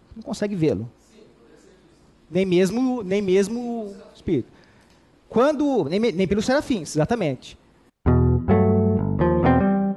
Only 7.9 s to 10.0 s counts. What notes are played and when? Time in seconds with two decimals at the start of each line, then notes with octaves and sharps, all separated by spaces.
8.06 E2 B2
8.48 G2 F#3 A3
8.99 G1
9.19 D#2 F3
9.43 E2 B2 D#3 C4
9.60 G3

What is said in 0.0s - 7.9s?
Não consegue vê-lo. Nem mesmo, nem mesmo espírito. Quando nem, nem pelos serafins, exatamente.